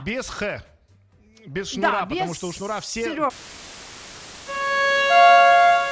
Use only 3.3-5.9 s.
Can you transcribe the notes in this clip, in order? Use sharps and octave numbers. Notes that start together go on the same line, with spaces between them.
C#5
F5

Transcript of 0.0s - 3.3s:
Без Х. Без шнура, Да, потому без что у шнура все Сережи.